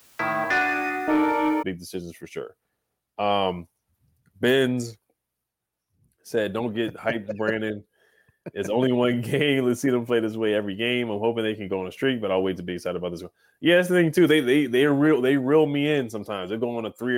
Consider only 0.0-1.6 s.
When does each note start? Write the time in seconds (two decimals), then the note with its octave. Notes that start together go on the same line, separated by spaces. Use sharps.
0.19 A2 D#3 E4
0.50 D4 F#4 D#6
1.08 D#4 A4 A#4 D5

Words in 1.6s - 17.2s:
big decisions for sure. Um Benz said, Don't get hyped, Brandon. It's only one game. Let's see them play this way every game. I'm hoping they can go on a streak, but I'll wait to be excited about this one. Yeah, that's the thing too. They they they real they reel me in sometimes. They're going on a three